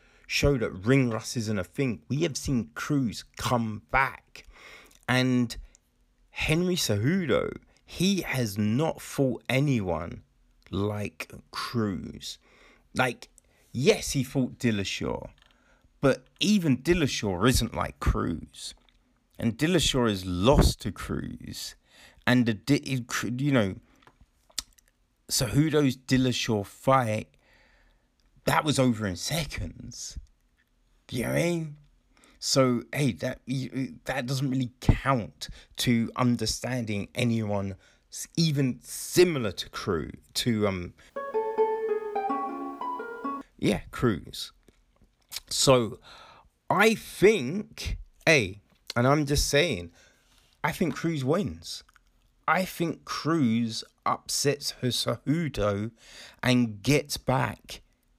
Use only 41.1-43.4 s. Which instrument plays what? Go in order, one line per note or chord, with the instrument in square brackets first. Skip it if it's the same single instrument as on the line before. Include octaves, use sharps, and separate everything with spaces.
[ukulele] C#5
A4
A4
G#4
G5
C#4
F4
B5
A#4
C#4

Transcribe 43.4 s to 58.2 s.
yeah Cruz. So I think hey, and I'm just saying, I think Cruz wins. I think Cruz upsets Cejudo and gets back